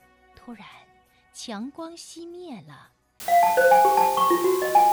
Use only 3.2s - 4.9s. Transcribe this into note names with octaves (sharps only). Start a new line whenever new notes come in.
F5
A5
C5
G#5
G4
A5
C#6
F4
F#4
D#5
G#5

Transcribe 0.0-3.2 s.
突然，强光熄灭了，